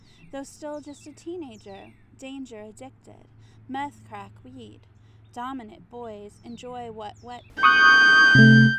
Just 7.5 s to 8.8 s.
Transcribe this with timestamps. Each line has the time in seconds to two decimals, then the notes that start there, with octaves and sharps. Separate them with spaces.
7.63 C#6 D#6 F#6 G6
8.35 C3 A3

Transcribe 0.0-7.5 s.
though still just a teenager danger addicted, meth crack weed. Dominant boys enjoy what wet